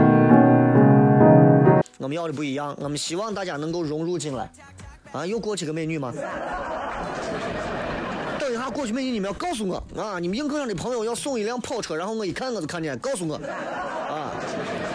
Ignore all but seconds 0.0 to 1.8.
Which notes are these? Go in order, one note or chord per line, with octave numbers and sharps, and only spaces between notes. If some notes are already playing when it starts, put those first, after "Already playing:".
Already playing: B2 D#3 A3
B2 D#3 C#4
C#3 G#3
C#3 E3 D#4
D#3 F#3 D#4